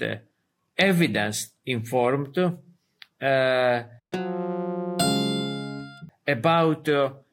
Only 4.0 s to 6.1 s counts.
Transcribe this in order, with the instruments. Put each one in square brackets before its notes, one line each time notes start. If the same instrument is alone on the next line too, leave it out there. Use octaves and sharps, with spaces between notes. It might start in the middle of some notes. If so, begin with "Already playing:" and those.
[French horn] F3 [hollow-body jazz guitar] F#3
[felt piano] C#3 G#3 [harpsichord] F5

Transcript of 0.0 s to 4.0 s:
uh, evidence informed uh,